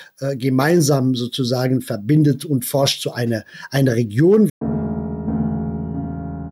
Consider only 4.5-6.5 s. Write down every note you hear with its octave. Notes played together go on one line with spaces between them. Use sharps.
E1 D2 C#3
E1 D2 C#3
C#3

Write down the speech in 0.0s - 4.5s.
äh, gemeinsam sozusagen verbindet und forscht zu einer, einer Region.